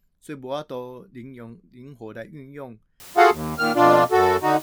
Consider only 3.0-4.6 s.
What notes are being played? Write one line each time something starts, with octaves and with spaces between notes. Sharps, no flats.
F4 F#4 G#4 A4 F5 F#5
D#2
A#2 D#3 F6
F2 B2 D4 F4 D5
F#2 F#4 A4
D3 D#4 F#4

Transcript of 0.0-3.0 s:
所以我要都灵用灵活的运用